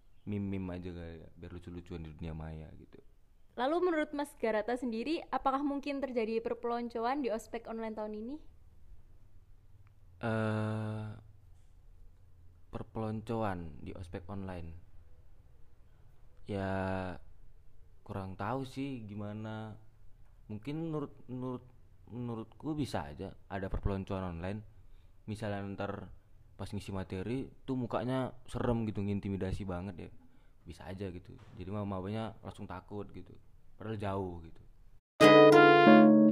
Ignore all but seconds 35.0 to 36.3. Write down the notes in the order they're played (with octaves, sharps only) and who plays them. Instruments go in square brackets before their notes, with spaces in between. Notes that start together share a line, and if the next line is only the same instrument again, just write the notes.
[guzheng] D3 G#3 B3 [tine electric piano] D#4 [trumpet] D#5
[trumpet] F4 [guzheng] A#4
[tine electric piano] A3 D#4 C#5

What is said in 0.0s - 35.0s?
meme-meme aja kali ya, biar lucu-lucuan di dunia maya gitu. Lalu menurut Mas Garata sendiri, apakah mungkin terjadi perpeloncoan di ospek online tahun ini? eh perpeloncoan di ospek online? Ya kurang tahu sih gimana. Mungkin menurut menurut menurutku bisa aja ada perpeloncoan online. Misalnya ntar pas ngisi materi tuh mukanya serem gitu ngintimidasi banget ya. Bisa aja gitu. Jadi mama mamanya langsung takut gitu padahal jauh gitu.